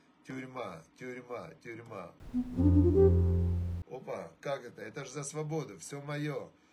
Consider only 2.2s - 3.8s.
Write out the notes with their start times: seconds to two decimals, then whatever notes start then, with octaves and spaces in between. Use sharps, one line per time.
2.33 B3
2.54 F2 C4
2.63 D4
2.74 D4
2.83 F4
2.94 F2 G4